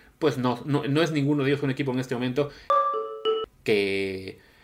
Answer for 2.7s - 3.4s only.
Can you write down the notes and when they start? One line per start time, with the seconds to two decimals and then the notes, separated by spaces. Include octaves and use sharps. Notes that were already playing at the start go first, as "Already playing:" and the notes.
Already playing: C#5 D6
2.94 A4
3.25 A4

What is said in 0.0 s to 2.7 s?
pues no, no, no es ninguno de ellos un equipo en este momento